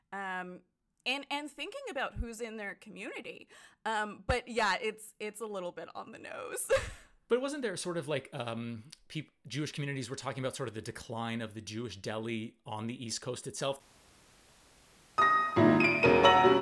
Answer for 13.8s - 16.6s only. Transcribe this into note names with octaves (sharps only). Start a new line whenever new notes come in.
D#6 A#6
G#1 A#2 D#4 E4
D7 D#7
E1 B2 C#4 A#4 D#7
C#5 F#5 A#5 E6 A#6 F#7
B2 G3 C#4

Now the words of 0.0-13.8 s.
Um, and and thinking about who's in their community, um, but yeah, it's it's a little bit on the nose. But wasn't there sort of like um, pe- Jewish communities were talking about sort of the decline of the Jewish deli on the East Coast itself?